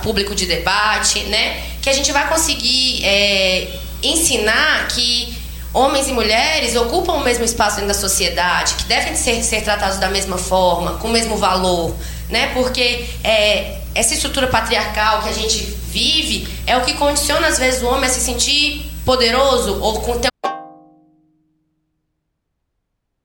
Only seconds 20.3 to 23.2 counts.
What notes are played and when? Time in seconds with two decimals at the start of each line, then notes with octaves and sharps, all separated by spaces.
20.44 D#3 F3 C4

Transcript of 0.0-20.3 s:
público de debate, né? Que a gente vai conseguir é, ensinar que homens e mulheres ocupam o mesmo espaço dentro da sociedade, que devem ser, ser tratados da mesma forma, com o mesmo valor, né? Porque é, essa estrutura patriarcal que a gente vive é o que condiciona, às vezes, o homem a se sentir poderoso ou ter